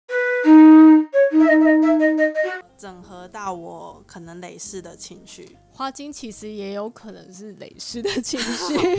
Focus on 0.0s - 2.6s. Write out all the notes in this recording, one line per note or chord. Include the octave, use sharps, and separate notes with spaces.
B4
D#4
C#5
D#4
E5
D#4 D#5
E5
D#5
E5
D#5
D#5
D#5
F#4